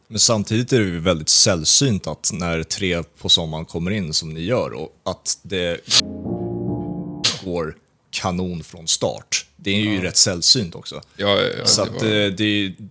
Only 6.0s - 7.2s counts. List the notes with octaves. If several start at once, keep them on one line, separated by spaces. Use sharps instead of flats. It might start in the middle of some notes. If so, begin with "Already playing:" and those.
Already playing: F2 D3 G#3
A#1 A#2 F#3 D4 F4
D2 D3 F3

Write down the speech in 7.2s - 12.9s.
går kanon från start. Det är ju rätt sällsynt också. Ja, ja, Så det att var- det, det,